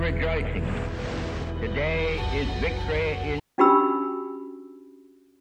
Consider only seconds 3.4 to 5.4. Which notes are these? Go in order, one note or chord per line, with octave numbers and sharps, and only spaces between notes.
C#4 D4 F#4 G4 B5 E6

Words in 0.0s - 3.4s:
rejoicing. Today is Victory in